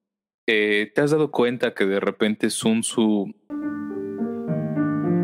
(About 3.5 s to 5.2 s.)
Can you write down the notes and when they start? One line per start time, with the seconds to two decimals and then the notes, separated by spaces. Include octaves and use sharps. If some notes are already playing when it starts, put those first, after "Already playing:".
Already playing: D4
3.62 D4
3.90 G4
4.18 A#3
4.48 D#3
4.76 D4
5.04 F3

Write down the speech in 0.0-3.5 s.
eh, ¿te has dado cuenta que de repente Sun Tzu